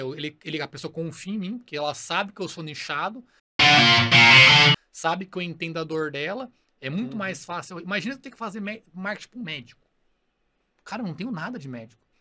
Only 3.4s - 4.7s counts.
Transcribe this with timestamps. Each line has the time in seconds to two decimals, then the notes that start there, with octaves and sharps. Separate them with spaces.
3.60 D3
3.77 A#2
4.12 A#2
4.30 C3
4.47 D3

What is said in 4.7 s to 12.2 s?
sabe que eu entendo a dor dela. É muito uhum. mais fácil. Imagina você ter que fazer marketing para um médico. Cara, eu não tenho nada de médico.